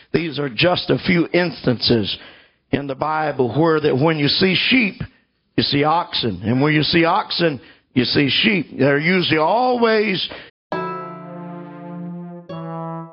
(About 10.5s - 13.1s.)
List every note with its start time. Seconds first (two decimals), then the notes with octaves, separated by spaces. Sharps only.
10.72 D3 F3 E4 F#4 A5
12.49 E3 C#5